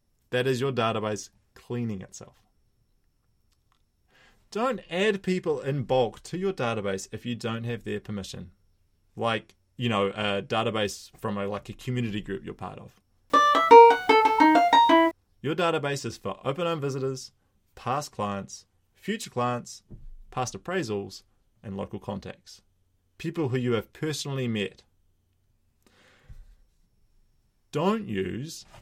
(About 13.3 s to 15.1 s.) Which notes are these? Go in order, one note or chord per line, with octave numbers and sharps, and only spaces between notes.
D5
E5
A#4
F#5
A4
A4
D#4
F5
A#5
E4